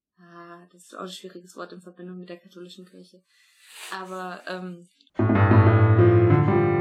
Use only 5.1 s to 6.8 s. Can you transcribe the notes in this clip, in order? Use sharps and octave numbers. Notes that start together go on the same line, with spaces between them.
A2
A2
G2
A2
A2
F3
D3
G3
F3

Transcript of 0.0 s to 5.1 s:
Ah, das ist auch ein schwieriges Wort in Verbindung mit der katholischen Kirche. Aber ähm,